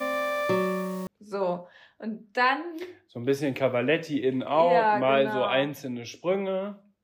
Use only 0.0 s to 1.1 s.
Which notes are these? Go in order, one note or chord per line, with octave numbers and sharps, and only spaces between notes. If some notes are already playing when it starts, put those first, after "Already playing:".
Already playing: C4 D5
F#3